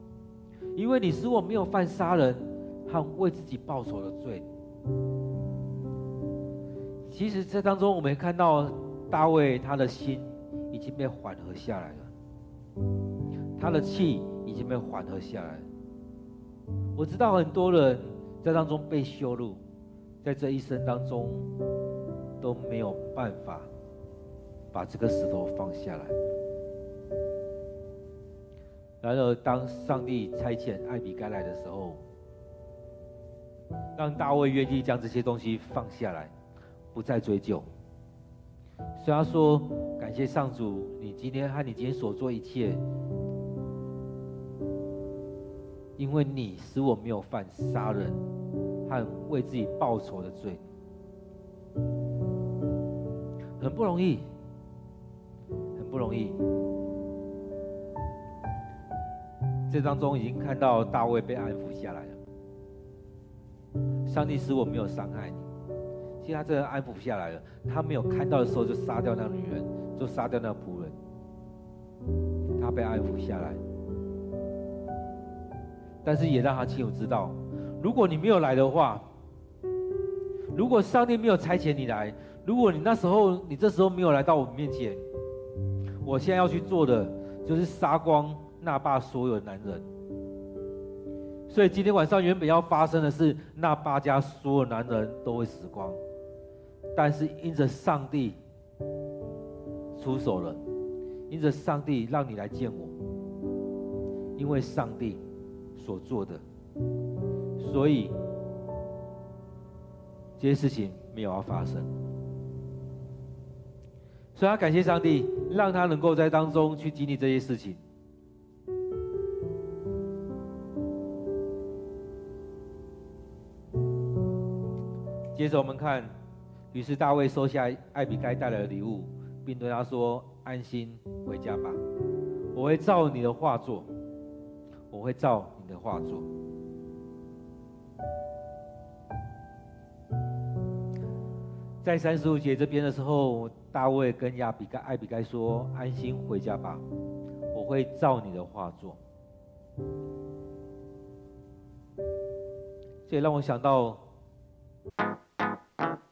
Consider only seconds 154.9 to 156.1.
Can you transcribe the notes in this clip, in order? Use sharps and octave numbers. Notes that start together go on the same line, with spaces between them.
G#2 F3 G#3 B3
G#2 F3 G#3 B3
D#2 C#3 E3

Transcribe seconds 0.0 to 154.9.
因为你使我没有犯杀人和为自己报仇的罪。其实，这当中我们看到大卫他的心已经被缓和下来了。他的气已经被缓和下来。我知道很多人在当中被羞辱，在这一生当中都没有办法把这个石头放下来。然而，当上帝差遣艾比该来的时候，让大卫愿意将这些东西放下来，不再追究。虽然说感谢上主，你今天和你今天所做一切。因为你使我没有犯杀人和为自己报仇的罪，很不容易，很不容易。这当中已经看到大卫被安抚下来了。上帝使我没有伤害你，其实他真的安抚下来了。他没有看到的时候就杀掉那个女人，就杀掉那个仆人。他被安抚下来。但是也让他亲友知道，如果你没有来的话，如果上帝没有差遣你来，如果你那时候你这时候没有来到我们面前，我现在要去做的就是杀光拿八所有男人。所以今天晚上原本要发生的是拿八家所有男人都会死光，但是因着上帝出手了，因着上帝让你来见我，因为上帝。所做的，所以这些事情没有要发生，所以他感谢上帝，让他能够在当中去经历这些事情。接着我们看，于是大卫收下艾比该带来的礼物，并对他说：“安心回家吧，我会照你的画作，我会照你。”的画作，在三十五节这边的时候，大卫跟亚比该、艾比该说：“安心回家吧，我会照你的画作。”这也让我想到，